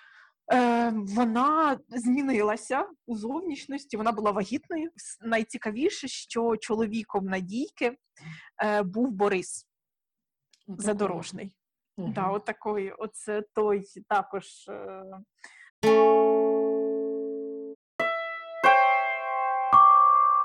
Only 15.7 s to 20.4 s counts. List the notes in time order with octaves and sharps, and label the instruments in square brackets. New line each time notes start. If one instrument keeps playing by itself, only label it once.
[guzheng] A3 C#4
[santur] E5
C5 C#5 G5
[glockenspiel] C#6 D6